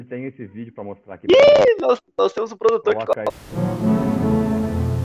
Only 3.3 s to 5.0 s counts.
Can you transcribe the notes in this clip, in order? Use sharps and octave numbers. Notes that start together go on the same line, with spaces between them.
A#1 D#2 F3 F#3
A2 C#3 F#3 A3 B3
E2 C#3 A3
F2 B2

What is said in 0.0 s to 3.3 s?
tem esse vídeo para mostrar aqui. Ih, nós, nós temos um produtor Coloca que